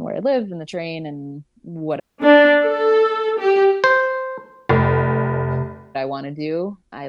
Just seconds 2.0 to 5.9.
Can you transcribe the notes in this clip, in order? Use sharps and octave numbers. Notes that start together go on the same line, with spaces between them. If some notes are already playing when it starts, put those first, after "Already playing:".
D4
A4
G4
C5
F1 C3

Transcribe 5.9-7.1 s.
I want to do. I